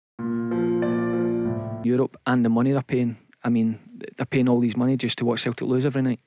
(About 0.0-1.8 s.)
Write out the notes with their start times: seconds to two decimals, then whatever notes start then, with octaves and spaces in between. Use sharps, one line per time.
0.19 A#2
0.51 F3
0.82 A#2 D5
1.13 F3
1.45 A2